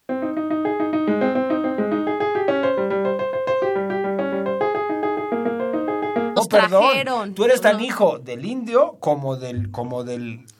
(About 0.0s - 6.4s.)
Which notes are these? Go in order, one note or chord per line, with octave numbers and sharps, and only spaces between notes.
C4
D#4
D#4
D#4
G#4
D#4
D#4
G#3
C4
C4
D#4
C4
G#3
D#4
G#4
G#4
G4
C#4
C5
G3
G3
C5
C5
C5
C5
G4
G3
G4
G3
C#4
G3
C5
G#4
G#4
D#4
G#4
G#4
A#3
A#3
C5
D#4
G#4
G#4
A#3